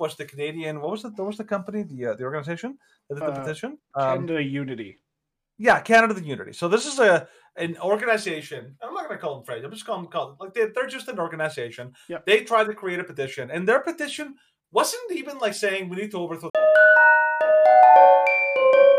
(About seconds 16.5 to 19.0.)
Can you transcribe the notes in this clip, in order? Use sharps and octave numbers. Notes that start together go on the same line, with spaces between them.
D#5
F#6
A#5
D#5
F#5
A5
C#5
D7
C5
C#5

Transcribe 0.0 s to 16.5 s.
was the Canadian. What was the what was the company? The uh, the organization that did the Uh, petition. Um, Canada Unity. yeah, Canada the Unity. So this is a an organization. I'm not going to call them friends. I'm just calling them call, them, like they, they're just an organization. Yep. They tried to create a petition, and their petition wasn't even like saying we need to overthrow